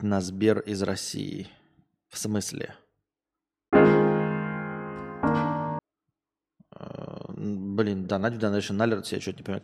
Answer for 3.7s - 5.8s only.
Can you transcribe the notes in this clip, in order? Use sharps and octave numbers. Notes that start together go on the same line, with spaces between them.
D#3 G#3 C4 F4 G#4
D#3 A#3 D4